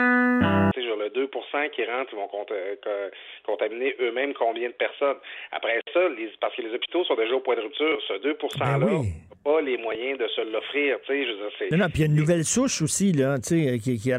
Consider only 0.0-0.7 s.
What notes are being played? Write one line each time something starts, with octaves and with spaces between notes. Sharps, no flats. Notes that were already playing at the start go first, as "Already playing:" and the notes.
Already playing: B3
G2 E3 G3